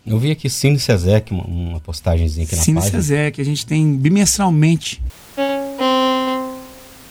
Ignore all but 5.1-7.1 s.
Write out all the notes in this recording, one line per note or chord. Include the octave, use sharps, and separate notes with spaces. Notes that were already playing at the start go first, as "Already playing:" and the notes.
C#4
C4